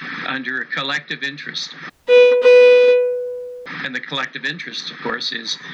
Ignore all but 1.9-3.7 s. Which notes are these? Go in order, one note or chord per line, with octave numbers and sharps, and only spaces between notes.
B4
B4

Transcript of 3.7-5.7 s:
And the collective interest, of course, is